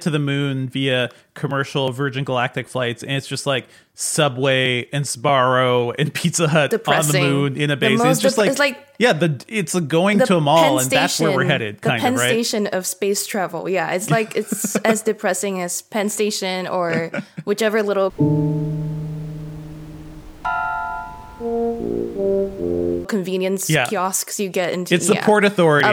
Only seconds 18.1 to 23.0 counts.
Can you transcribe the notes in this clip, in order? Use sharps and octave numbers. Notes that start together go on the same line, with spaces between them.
D#3 D4 A4
F5 F#5 A5 B5 E6 F6
A#3
A#1
G3
F2